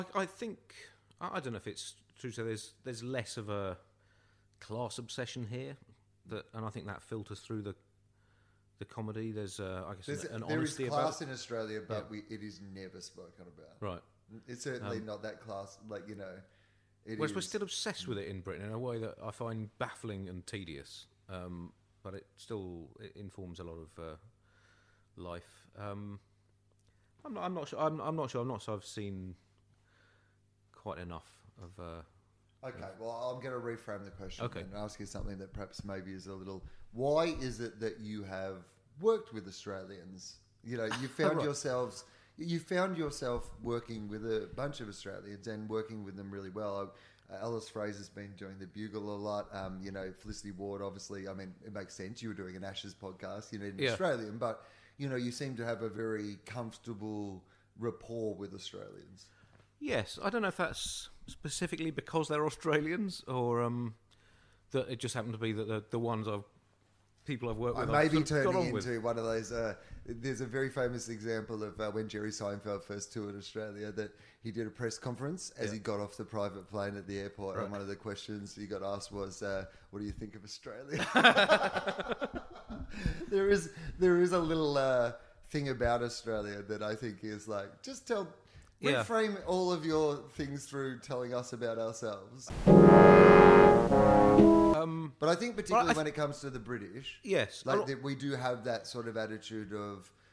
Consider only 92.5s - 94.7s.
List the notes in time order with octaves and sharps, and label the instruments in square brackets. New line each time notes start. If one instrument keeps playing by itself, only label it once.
[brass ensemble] F#2 A#2 G#4 [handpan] D#3 F3 G3
[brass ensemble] G#2 C#3
[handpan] G#3 E4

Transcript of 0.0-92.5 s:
I, I think I, I don't know if it's true. So there's there's less of a class obsession here, that and I think that filters through the the comedy. There's uh, I guess There's, an, an there is honesty class it. in Australia, but we, it is never spoken about. Right. It's certainly not that class, like, you know. It Whereas we're still obsessed with it in Britain in a way that I find baffling and tedious. Um, but it still it informs a lot of uh, life. Um, I'm not. I'm not sure. I'm, I'm not sure. I'm not sure. I've seen quite enough of. Uh, Okay, well, I'm going to reframe the question Okay. and ask you something that perhaps maybe is a little. Why is it that you have worked with Australians? You know, you found Right. yourselves. You found yourself working with a bunch of Australians and working with them really well. Uh, Alice Fraser's been doing the Bugle a lot. Um, you know, Felicity Ward, obviously. I mean, it makes sense. You were doing an Ashes podcast. You know, in Yeah. Australian, but you know, you seem to have a very comfortable rapport with Australians. Yes, I don't know if that's specifically because they're Australians or um, that it just happened to be that the, the ones I've people I've worked with I may be sort of got turning into one of those. Uh, there's a very famous example of uh, when Jerry Seinfeld first toured Australia that he did a press conference as Yeah. he got off the private plane at the airport, Right. and one of the questions he got asked was, uh, "What do you think of Australia?" there is there is a little uh, thing about Australia that I think is like just tell. Yeah. Reframe all of your things through telling us about ourselves.